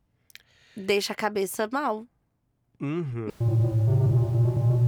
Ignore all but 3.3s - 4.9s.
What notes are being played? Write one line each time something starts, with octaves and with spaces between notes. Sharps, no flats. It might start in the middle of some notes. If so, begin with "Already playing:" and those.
A#2
A2
A#2
A2
C3
C3
A2
A#2
A#2
B2
A#2
B2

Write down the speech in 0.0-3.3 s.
deixa a cabeça mal. Uhum.